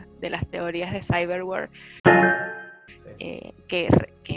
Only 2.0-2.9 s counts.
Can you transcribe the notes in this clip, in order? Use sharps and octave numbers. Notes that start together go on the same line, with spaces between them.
F#3 F4 A4 D#5 G#5
G6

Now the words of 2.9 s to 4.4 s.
eh, que,